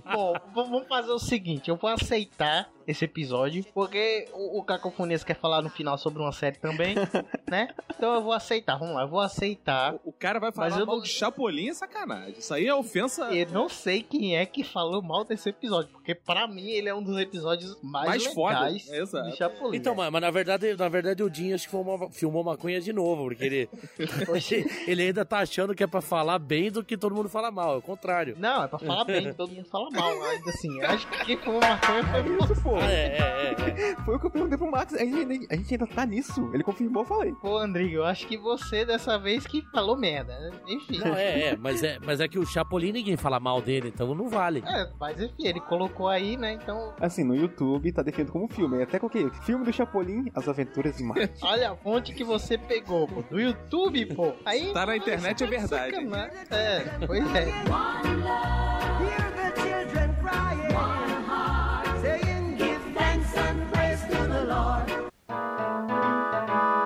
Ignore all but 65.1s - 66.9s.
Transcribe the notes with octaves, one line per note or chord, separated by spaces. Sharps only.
A#3 E4 G#4 B4 D5
A3
B3 E4 G#4 B4 D5
B3
A3
G#3 E4 G#4 B4 D5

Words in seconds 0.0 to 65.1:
Bom, vamos fazer o seguinte: eu vou aceitar esse episódio, porque o, o Cacofonias quer falar no final sobre uma série também, né? Então eu vou aceitar, vamos lá, eu vou aceitar. O cara vai falar mal não- de Chapolin é sacanagem. Isso aí é ofensa Eu não sei quem é que falou mal desse episódio, porque pra mim ele é um dos episódios mais, mais foda. legais É, exato. do Chapolin. Então, mas, mas na verdade, na verdade o Dinho acho que filmou, filmou maconha de novo, porque ele, ele ainda tá achando que é pra falar bem do que todo mundo fala mal, é o contrário. Não, é pra falar bem, todo mundo fala mal, mas assim, eu acho que quem uma maconha foi Isso, pô. Ah, é, é, é, é. Foi o que eu perguntei pro Max. A gente, a gente ainda tá nisso. Ele confirmou, eu falei. Pô, Andrigo, eu acho que você dessa vez que falou merda. né? Enfim. Não, é, é, mas é, mas é que o Chapolin ninguém fala mal dele, então não vale. É, mas enfim, ele colocou aí, né? Então, Assim, no YouTube tá definido como filme. Aí Até coloquei filme do Chapolin, As Aventuras de Marte. olha a fonte que você pegou, pô. Do YouTube, pô. Aí. Tá na internet, é verdade. sacanagem. É, pois é. Hear the children crying, saying, Give thanks and praise to the Lord,